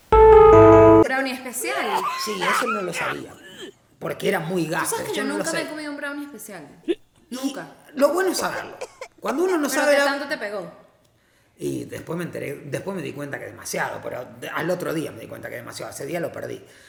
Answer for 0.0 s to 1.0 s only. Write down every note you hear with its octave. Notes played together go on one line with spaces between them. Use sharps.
A1 A4
A1 G#4
G#2 E4
A1 E4